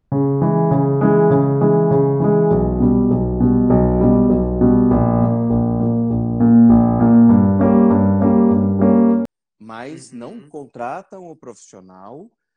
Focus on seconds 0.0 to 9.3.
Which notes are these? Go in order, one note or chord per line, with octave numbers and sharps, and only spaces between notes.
C#3
E3 G#3
C#3
E3 G#3
C#3
E3 G#3
C#3
E3 G#3
B1
B2 G3
B1
B2 G3
B1
B2 G3
B1
B2 G3
A#1
A#2 A#3
A#1
A#2 A#3
A#1
A#2 A#3
A#1
A#2 A#3
G2
G3 A#3 C#4
G2
G3 A#3 C#4
G2
G3 A#3 C#4